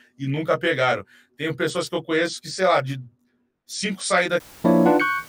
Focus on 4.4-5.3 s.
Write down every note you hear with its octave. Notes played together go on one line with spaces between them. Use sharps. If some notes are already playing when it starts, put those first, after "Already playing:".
F3 A#3 D4 E4 C#5 D5
D4 D#4 F4 B4 F#5
C#6 F#6 G6 C#7